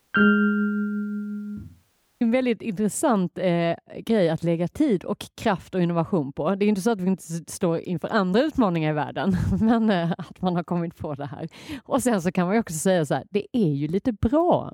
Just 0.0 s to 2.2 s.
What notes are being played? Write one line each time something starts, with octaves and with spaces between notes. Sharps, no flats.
G#3 F6 G6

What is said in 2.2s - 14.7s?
en väldigt intressant eh, grej att lägga tid och kraft och innovation på. Det är inte så att vi inte står inför andra utmaningar i världen, men eh, att man har kommit på det här. Och sen så kan man ju också säga så här, det är ju lite bra